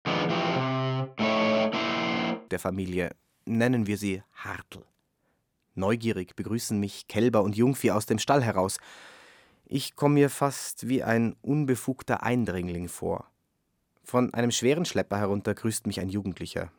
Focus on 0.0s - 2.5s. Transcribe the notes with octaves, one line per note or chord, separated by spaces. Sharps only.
D#3 F3 G#3 B3 D4
E3 F3 C4 G4
C3
A2 A3 D#4 E4 C#5
A#3 E4 C5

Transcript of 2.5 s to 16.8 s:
der Familie. Nennen wir sie Hartl. Neugierig begrüßen mich Kälber und Jungvieh aus dem Stall heraus. Ich komme mir fast wie ein unbefugter Eindringling vor. Von einem schweren Schlepper herunter grüßt mich ein Jugendlicher.